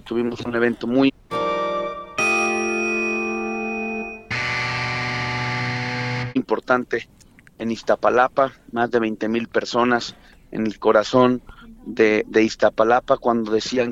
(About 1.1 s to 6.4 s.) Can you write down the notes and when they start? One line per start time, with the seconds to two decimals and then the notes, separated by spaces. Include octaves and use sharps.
1.31 F3 G3 D#4 A#4 D6
2.18 A3 F4 G4 D#5 D#7
4.31 B2 D4